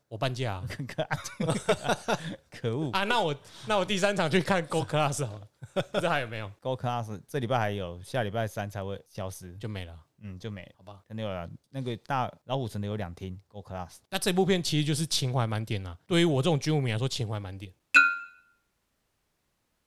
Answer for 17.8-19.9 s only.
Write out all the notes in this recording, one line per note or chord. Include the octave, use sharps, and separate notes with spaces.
F6 F#6 D#7 E7